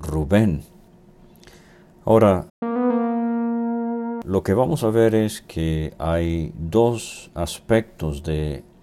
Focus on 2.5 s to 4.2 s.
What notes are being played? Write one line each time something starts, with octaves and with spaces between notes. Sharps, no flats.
A#3
B3
A#3